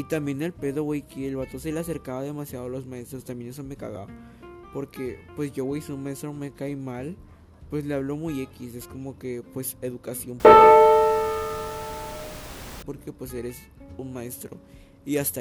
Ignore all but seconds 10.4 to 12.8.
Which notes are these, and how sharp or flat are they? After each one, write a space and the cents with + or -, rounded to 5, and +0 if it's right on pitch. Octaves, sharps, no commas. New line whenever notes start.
A4 +0 D#5 -25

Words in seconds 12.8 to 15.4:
porque, pues, eres un maestro. Y hasta